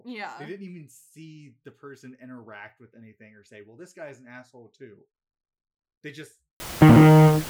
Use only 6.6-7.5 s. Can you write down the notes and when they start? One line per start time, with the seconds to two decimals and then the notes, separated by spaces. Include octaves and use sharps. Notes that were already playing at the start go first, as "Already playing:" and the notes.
6.82 D#3
6.89 A#2
6.96 D#3